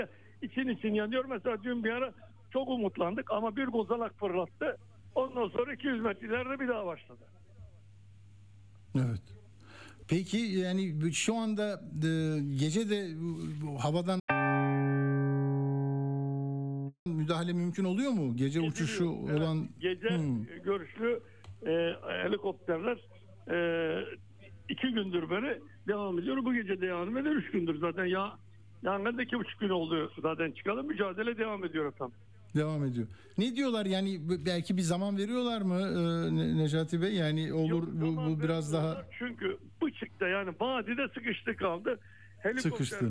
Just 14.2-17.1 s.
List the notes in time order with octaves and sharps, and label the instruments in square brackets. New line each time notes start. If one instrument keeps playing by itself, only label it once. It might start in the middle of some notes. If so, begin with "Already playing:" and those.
[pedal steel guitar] C#3 D5 G5 A5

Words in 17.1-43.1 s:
müdahale mümkün oluyor mu? Gece uçuşu Evet, olan gece Hmm. görüşlü e, helikopterler e, iki gündür beri devam ediyor. Bu gece devam ediyor. Üç gündür zaten ya yangın da iki buçuk gün oldu zaten çıkalım. Mücadele devam ediyor efendim. devam ediyor. Ne diyorlar yani belki bir zaman veriyorlar mı e, Ne- Necati Bey? Yani olur bu, bu biraz daha Çünkü bıçıkta yani vadide sıkıştı kaldı. Helikopter Sıkıştı.